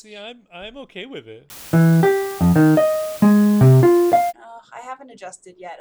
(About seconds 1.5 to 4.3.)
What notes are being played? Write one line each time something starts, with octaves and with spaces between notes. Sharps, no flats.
E3
G4
F2
D#3
D#5
G#3
C3
F4
F5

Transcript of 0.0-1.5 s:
See, I'm, I'm okay with it.